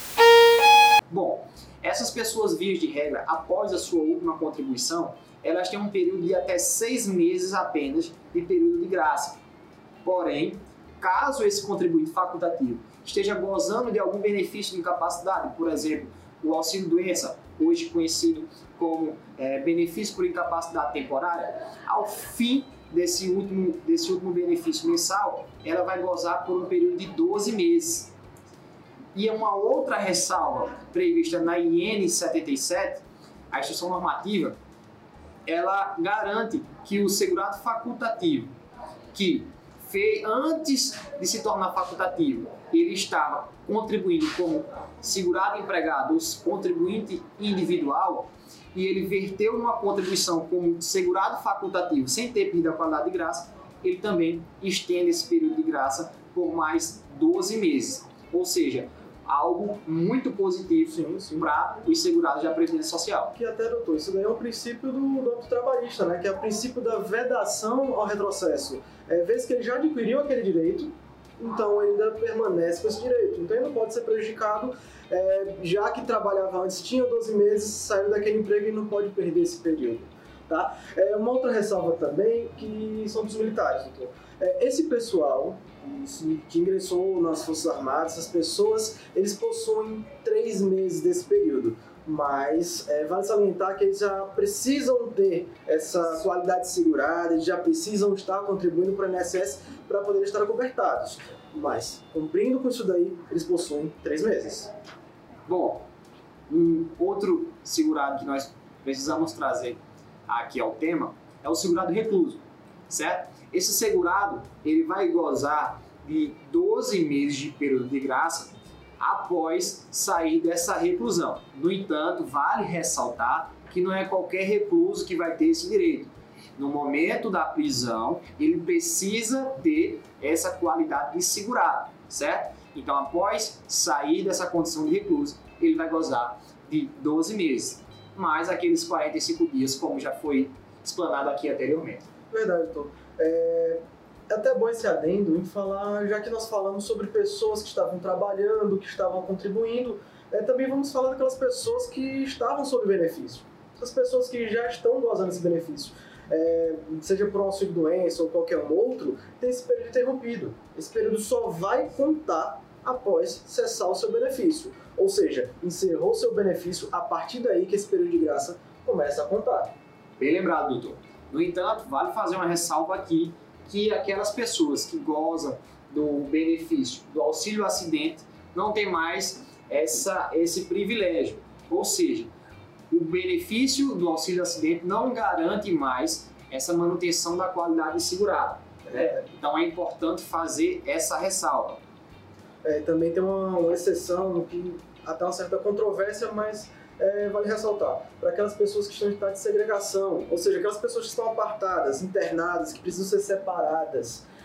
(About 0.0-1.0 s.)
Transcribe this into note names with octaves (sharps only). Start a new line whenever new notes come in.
A#4
G#5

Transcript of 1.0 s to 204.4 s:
Bom, essas pessoas, vias de regra, após a sua última contribuição, elas têm um período de até seis meses apenas de período de graça. Porém, caso esse contribuinte facultativo esteja gozando de algum benefício de incapacidade, por exemplo, o auxílio doença, hoje conhecido como é, benefício por incapacidade temporária, ao fim desse último, desse último benefício mensal, ela vai gozar por um período de 12 meses. E é uma outra ressalva prevista na IN 77, a instrução normativa, ela garante que o segurado facultativo, que fez antes de se tornar facultativo, ele estava contribuindo como segurado empregado, ou contribuinte individual, e ele verteu uma contribuição como segurado facultativo sem ter perdido a qualidade de graça, ele também estende esse período de graça por mais 12 meses. Ou seja, algo muito positivo para os segurados da Previdência Social. Que até, doutor, isso daí é um princípio do, do âmbito trabalhista, né? que é o princípio da vedação ao retrocesso. É, vez que ele já adquiriu aquele direito, então ele ainda permanece com esse direito. Então ele não pode ser prejudicado, é, já que trabalhava antes, tinha 12 meses, saiu daquele emprego e não pode perder esse período. Tá? É, uma outra ressalva também, que são dos militares, doutor. É, esse pessoal que ingressou nas Forças Armadas, essas pessoas, eles possuem três meses desse período. Mas é, vale salientar que eles já precisam ter essa qualidade segurada, eles já precisam estar contribuindo para o INSS para poder estar cobertados. Mas, cumprindo com isso daí, eles possuem três meses. Bom, um outro segurado que nós precisamos trazer aqui ao tema é o segurado recluso, certo? Esse segurado ele vai gozar de 12 meses de período de graça após sair dessa reclusão. No entanto, vale ressaltar que não é qualquer recluso que vai ter esse direito. No momento da prisão, ele precisa ter essa qualidade de segurado, certo? Então, após sair dessa condição de recluso, ele vai gozar de 12 meses, mais aqueles 45 dias, como já foi explanado aqui anteriormente. Verdade, doutor. É, é até bom esse adendo em falar, já que nós falamos sobre pessoas que estavam trabalhando, que estavam contribuindo, é, também vamos falar daquelas pessoas que estavam sob benefício. Essas pessoas que já estão gozando desse benefício. É, seja por um auxílio doença ou qualquer outro, tem esse período interrompido. Esse período só vai contar após cessar o seu benefício. Ou seja, encerrou seu benefício, a partir daí que esse período de graça começa a contar. Bem lembrado, doutor. No entanto, vale fazer uma ressalva aqui que aquelas pessoas que gozam do benefício do auxílio acidente não tem mais essa, esse privilégio. Ou seja, o benefício do auxílio acidente não garante mais essa manutenção da qualidade segurada. Né? Então é importante fazer essa ressalva. É, também tem uma, uma exceção que até uma certa controvérsia, mas é, vale ressaltar, para aquelas pessoas que estão em estado de segregação, ou seja, aquelas pessoas que estão apartadas, internadas, que precisam ser separadas,